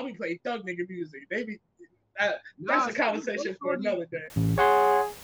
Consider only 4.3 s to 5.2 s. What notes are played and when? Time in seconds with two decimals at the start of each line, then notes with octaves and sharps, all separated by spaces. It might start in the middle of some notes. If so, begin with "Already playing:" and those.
4.36 A1
4.58 G#4 C#5 F#5 C6